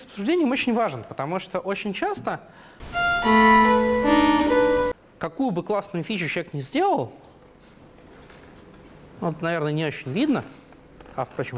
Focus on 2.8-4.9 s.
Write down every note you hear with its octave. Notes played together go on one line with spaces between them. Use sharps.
F5
A3 B5
B4
D4 D#4
B4